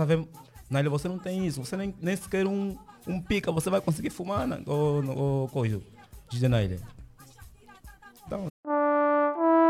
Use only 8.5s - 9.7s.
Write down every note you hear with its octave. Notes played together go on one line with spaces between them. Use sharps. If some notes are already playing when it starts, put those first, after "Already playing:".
D4
E4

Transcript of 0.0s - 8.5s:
a ver? Na ilha você não tem isso. Você nem, nem sequer um, um pica você vai conseguir fumar ou, ou coisa. Diz na ilha. Então